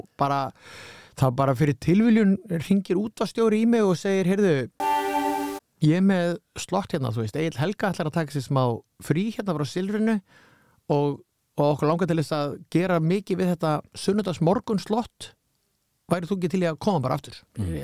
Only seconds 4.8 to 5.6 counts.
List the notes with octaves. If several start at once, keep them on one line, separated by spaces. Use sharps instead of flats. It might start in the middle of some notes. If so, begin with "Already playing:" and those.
Already playing: D4 G4